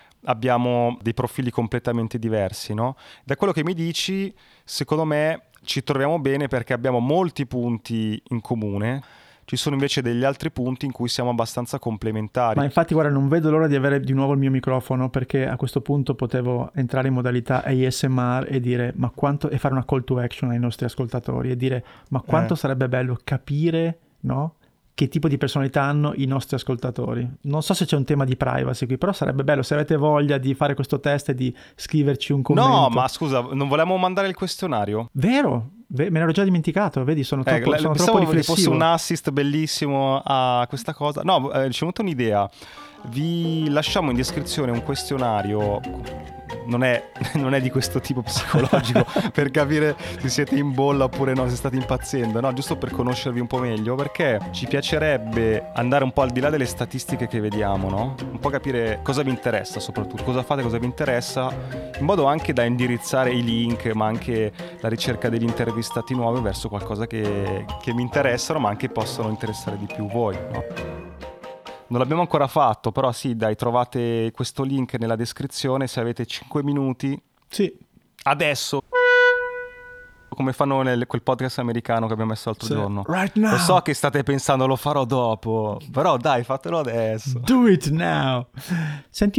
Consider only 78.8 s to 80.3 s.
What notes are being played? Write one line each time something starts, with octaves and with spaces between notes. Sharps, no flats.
B4